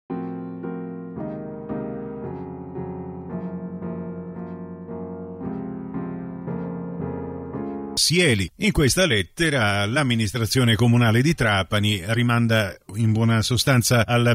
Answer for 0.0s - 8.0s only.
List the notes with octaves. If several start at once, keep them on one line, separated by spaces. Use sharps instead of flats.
A2 F3 C4 F#4 A#4
A2 F3 C4 F#4 A#4
C#2 C3 D#3 A#3 D#4
C#2 C3 D#3 A#3 D#4
F2 C#3 F#3
F2 C#3 F#3
F#1 F#2 F3 A#3
F#1 F#2 F3 A#3
F#2 F3 A#3
F#2 F3 A#3
C#2 C3 F3 C4
C#2 C3 F3 C4
F1 F2 C#3 F3 A#3
F1 F2 C#3 F3 A#3
C#2 C#3 A3 C#4 F4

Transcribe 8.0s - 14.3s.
Sieli. In questa lettera l'amministrazione comunale di Trapani rimanda in buona sostanza al